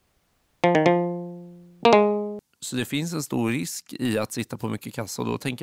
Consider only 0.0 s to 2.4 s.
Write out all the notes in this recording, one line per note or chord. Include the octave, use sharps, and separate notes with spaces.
F3
D#3
F3
A#3
G#3